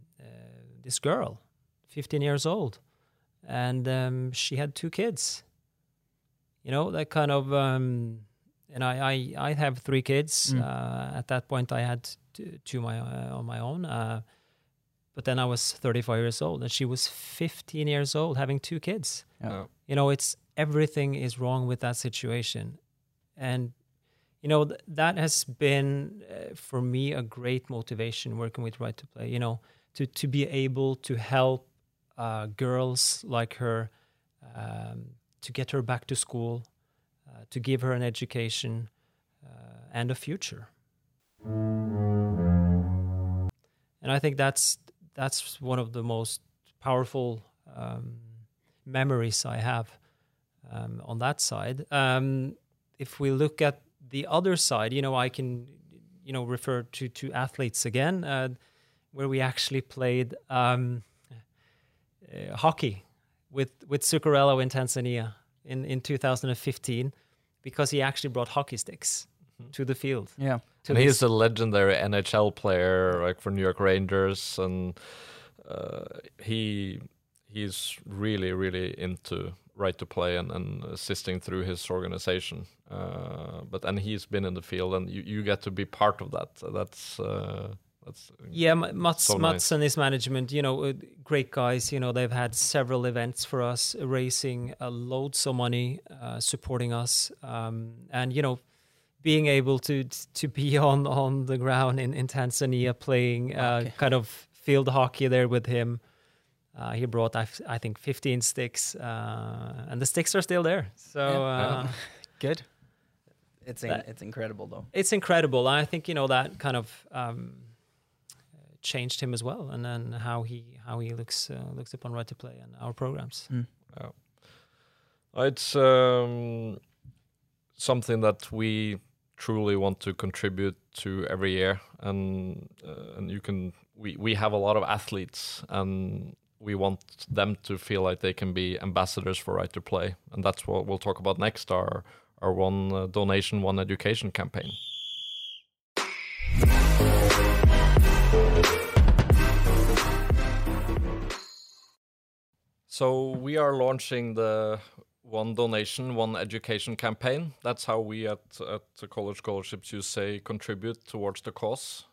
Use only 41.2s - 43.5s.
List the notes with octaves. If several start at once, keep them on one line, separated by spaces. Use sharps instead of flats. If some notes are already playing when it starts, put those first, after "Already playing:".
A2
G#2
F2
F#2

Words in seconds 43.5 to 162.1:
And I think that's that's one of the most powerful um, memories I have um, on that side. Um, if we look at the other side, you know, I can, you know, refer to to athletes again, uh, where we actually played um, uh, hockey with with Zuccarello in Tanzania in in 2015, because he actually brought hockey sticks to the field. Yeah. To and he's a legendary NHL player, like for New York Rangers, and uh, he he's really really into right to play and, and assisting through his organization. Uh, but and he's been in the field, and you, you get to be part of that. That's uh, That's Yeah, Mats, So Mats nice. and his management, you know, uh, great guys. You know, they've had several events for us, raising uh, loads of money, uh, supporting us, um, and you know, being able to to be on on the ground in in Tanzania playing uh, Okay. kind of field hockey there with him. Uh, he brought, I, f- I think, 15 sticks, uh, and the sticks are still there. So Yeah. uh, Good. It's in, That- it's incredible though. it's incredible. I think you know that kind of um, changed him as well, and then how he how he looks uh, looks upon right to play and our programs. Yeah. It's um, something that we truly want to contribute to every year, and uh, and you can we we have a lot of athletes, and we want them to feel like they can be ambassadors for Right to Play, and that's what we'll talk about next. Our our one uh, donation, one education campaign. So we are launching the one donation, one education campaign. That's how we at at the College Scholarships USA contribute towards the cause.